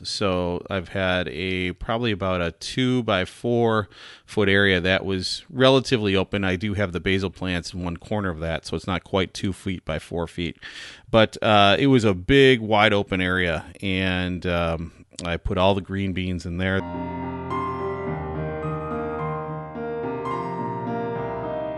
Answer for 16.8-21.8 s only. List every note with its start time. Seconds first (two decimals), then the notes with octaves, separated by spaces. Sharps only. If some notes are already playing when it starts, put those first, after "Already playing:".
Already playing: F2 A#5
16.94 C3
17.22 C3
17.50 C3 C6
17.79 G3
18.06 D#2
18.35 D#3
18.62 D#3 D#6
18.91 A#3 D#6
19.19 D#3 C6
19.47 D#3
19.75 A#3
20.03 C3
20.25 C6
20.31 F3 A#5
20.59 A#2
20.87 A#3
21.15 C2
21.43 D#4